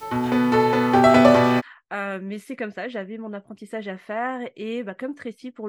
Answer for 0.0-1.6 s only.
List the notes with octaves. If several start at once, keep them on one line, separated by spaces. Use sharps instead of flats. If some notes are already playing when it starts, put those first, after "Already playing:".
Already playing: A4
B2
B3
B2 A4
B3
B2 G4
E5
B3 E5
D5
B2